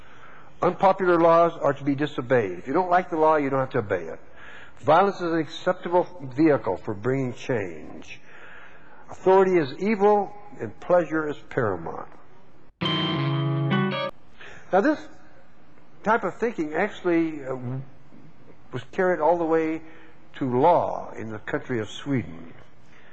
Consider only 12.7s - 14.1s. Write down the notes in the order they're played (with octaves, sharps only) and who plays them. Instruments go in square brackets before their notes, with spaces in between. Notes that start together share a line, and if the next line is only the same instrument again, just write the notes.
[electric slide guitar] D#3 F#3 [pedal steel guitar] E3 C6
[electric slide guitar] C#3
[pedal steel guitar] G3 F#4
[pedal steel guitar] D#4 D5 [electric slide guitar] C#5